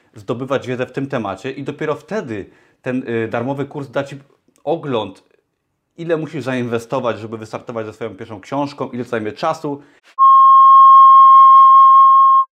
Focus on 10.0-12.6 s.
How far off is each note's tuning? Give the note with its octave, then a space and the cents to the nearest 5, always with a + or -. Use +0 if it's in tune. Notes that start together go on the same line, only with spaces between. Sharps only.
C6 +45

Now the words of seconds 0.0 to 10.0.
zdobywać wiedzę w tym temacie i dopiero wtedy ten y, darmowy kurs da Ci ogląd, ile musisz zainwestować, żeby wystartować ze swoją pierwszą książką, ile zajmie czasu,